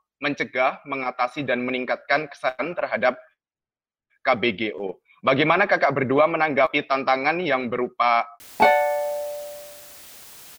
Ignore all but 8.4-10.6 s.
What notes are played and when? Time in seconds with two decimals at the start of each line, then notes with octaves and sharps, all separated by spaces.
8.60 D5 F#5 A5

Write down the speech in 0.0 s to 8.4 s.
mencegah, mengatasi, dan meningkatkan kesadaran terhadap KBGO. Bagaimana kakak berdua menanggapi tantangan yang berupa